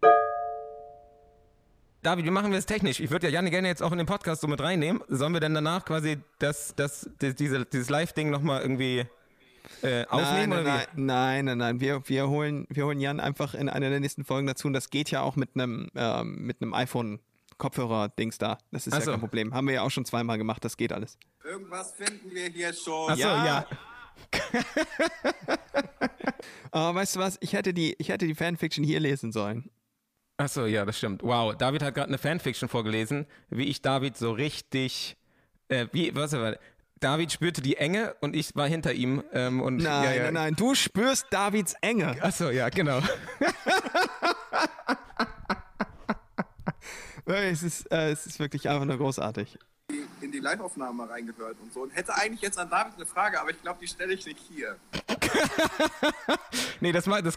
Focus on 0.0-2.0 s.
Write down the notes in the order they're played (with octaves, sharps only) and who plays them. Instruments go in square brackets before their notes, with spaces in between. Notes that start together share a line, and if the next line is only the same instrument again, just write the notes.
[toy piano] A4 C#5 D5 F5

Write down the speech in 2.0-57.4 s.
David, wie machen wir es technisch? Ich würde ja Janne gerne jetzt auch in den Podcast so mit reinnehmen. Sollen wir denn danach quasi das, das, das diese, dieses Live-Ding nochmal irgendwie äh, aufnehmen nein, oder nein, wie? nein, nein, nein. Wir, wir, holen, wir holen Jan einfach in einer der nächsten Folgen dazu. Und das geht ja auch mit einem, ähm, mit einem iPhone. Kopfhörer-Dings da. Das ist Ach ja so. kein Problem. Haben wir ja auch schon zweimal gemacht. Das geht alles. Irgendwas finden wir hier schon. Ach so, ja. Aber weißt du was? Ich hätte die, ich hätte die Fanfiction hier lesen sollen. Ach so, ja, das stimmt. Wow, David hat gerade eine Fanfiction vorgelesen, wie ich David so richtig, äh, wie, was war, David spürte die Enge und ich war hinter ihm ähm, und Nein, ja, ja. nein, nein. Du spürst Davids Enge. Ach so, ja, genau. Es ist, äh, es ist wirklich einfach nur großartig. In die Live-Aufnahme mal reingehört und so. Und hätte eigentlich jetzt an David eine Frage, aber ich glaube, die stelle ich nicht hier. Nee, das, das